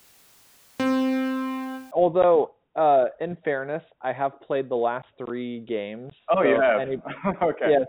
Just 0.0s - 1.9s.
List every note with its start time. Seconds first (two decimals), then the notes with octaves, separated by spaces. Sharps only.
0.80 C4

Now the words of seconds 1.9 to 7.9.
Although, uh, in fairness, I have played the last three games. Oh, so you have. any- okay. Yeah.